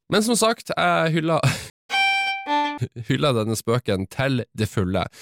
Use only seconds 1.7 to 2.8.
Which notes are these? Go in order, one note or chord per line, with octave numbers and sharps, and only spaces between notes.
G5
D4